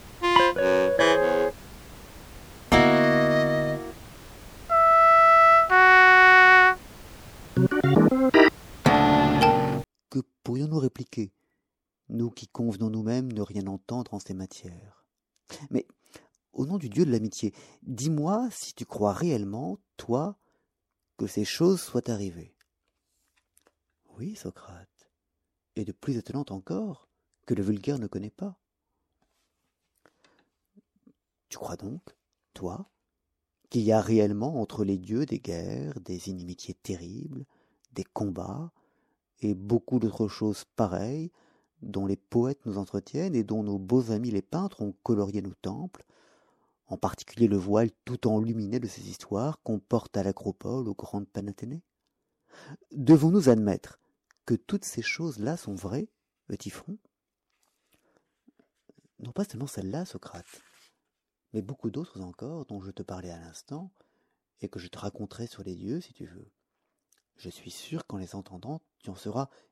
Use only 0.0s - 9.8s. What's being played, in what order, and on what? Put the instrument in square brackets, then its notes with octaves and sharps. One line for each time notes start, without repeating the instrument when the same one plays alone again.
[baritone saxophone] F4
[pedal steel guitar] C5 B5
[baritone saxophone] F#2 [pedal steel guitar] B4 C#5
[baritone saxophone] E3 [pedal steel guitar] G#4 C5 C#5
[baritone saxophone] E2
[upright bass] D3 B3 [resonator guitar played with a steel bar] A#3 E4 F#4 [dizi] D#5
[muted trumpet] E5
F#4
[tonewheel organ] C3 F#3
D4 F#4
C#3 F#4 F5
E3 G#3 A#3 D4
C4
D#4 E4 G4 A#4 A#5 B5
[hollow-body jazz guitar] D2 [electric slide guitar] A#2 C#3 F#3 [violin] D4
[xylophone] A#4 G5 A5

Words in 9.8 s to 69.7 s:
que pourrions-nous répliquer, nous qui convenons nous-mêmes ne rien entendre en ces matières? Mais, au nom du Dieu de l'amitié, dis-moi si tu crois réellement, toi, que ces choses soient arrivées. Oui, Socrate, et de plus étonnante encore, que le vulgaire ne connaît pas. Tu crois donc, toi, qu'il y a réellement entre les dieux des guerres, des inimitiés terribles, des combats, et beaucoup d'autres choses pareilles, dont les poètes nous entretiennent et dont nos beaux amis les peintres ont colorié nos temples, en particulier le voile tout enluminé de ces histoires qu'on porte à l'acropole aux grandes panathénées Devons-nous admettre que toutes ces choses-là sont vraies, Eutyphron Non pas seulement celles-là, Socrate, mais beaucoup d'autres encore dont je te parlais à l'instant, et que je te raconterai sur les dieux si tu veux. Je suis sûr qu'en les entendant, tu en seras